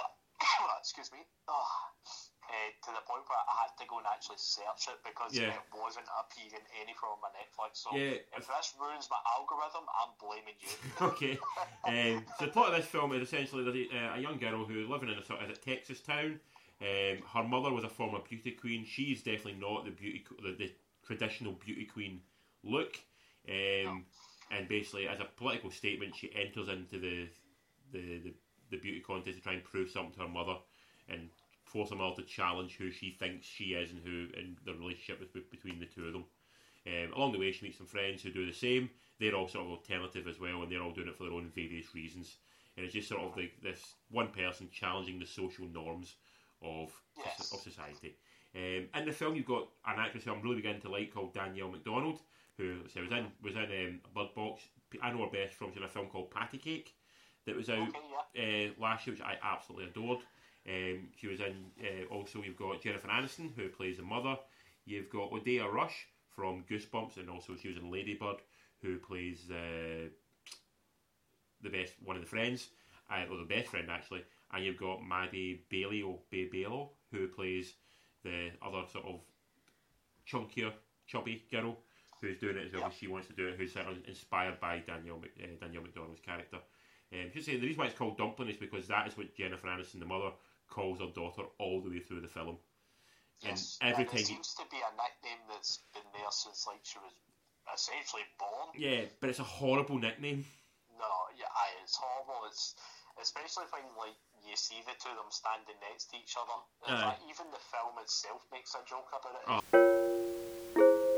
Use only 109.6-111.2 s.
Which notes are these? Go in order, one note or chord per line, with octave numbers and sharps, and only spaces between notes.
F4 A#4 C#5 G5
E4 G#4 C5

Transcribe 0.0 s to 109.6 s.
Excuse me. Oh. Uh, to the point where I had to go and actually search it because Yeah. it wasn't appearing anywhere on my Netflix. So Yeah. if this ruins my algorithm, I'm blaming you. okay. Um, so the plot of this film is essentially a, uh, a young girl who's living in a sort of is it Texas town. Um, her mother was a former beauty queen. She's definitely not the beauty the, the traditional beauty queen look. Um, and basically, as a political statement, she enters into the the, the the beauty contest to try and prove something to her mother and force mother to challenge who she thinks she is and who and the relationship between the two of them. Um, along the way, she meets some friends who do the same. They're all sort of alternative as well, and they're all doing it for their own various reasons. And it's just sort of like this one person challenging the social norms of Yes. of society. Um, in the film, you've got an actress who I'm really beginning to like called Danielle Macdonald, who so was in was in um, Bird Box. I know her best from she's in a film called Patty Cake that was out Okay, yeah. uh, last year, which I absolutely adored. Um, she was in. Uh, also, you've got Jennifer Aniston, who plays the mother. You've got Odeya Rush from Goosebumps, and also she was in Ladybird, who plays uh, the best one of the friends, uh, or the best friend actually. And you've got Maddie Bailey or Bay Balo, who plays the other sort of chunkier, chubby girl who's doing it as well Yeah. as she wants to do it, who's sort of inspired by Danielle Mc- uh, Danielle Macdonald's character. Um, should say the reason why it's called Dumpling is because that is what Jennifer Aniston, the mother, calls her daughter all the way through the film. Yes. And every and time it seems to be a nickname that's been there since like she was essentially born. yeah, but it's a horrible nickname. No, yeah, aye, it's horrible. It's especially when like you see the two of them standing next to each other. Fact, even the film itself makes a joke about it Oh.